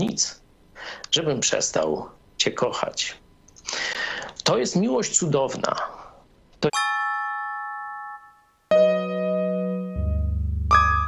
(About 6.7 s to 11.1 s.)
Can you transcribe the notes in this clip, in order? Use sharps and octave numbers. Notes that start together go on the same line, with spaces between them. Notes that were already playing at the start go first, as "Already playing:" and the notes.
G#5 C#6 E6 A6
F#3 B4 D#5
D2 G2
D6 D#6 G#6